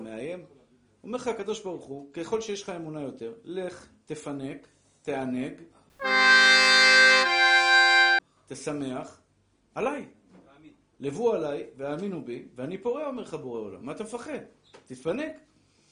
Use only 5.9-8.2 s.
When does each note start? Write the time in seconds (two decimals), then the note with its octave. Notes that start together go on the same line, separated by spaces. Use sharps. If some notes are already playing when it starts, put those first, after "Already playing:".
6.03 G#3 C4 G4 C5
7.23 F4 C5 G5